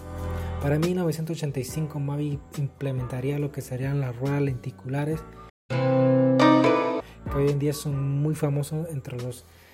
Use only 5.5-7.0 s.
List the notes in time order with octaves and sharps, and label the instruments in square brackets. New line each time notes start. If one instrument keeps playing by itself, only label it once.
[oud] C3 E3
[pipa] D#4 D5
[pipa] E4 [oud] A4 B4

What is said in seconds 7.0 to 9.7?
que hoy en día son muy famosos entre los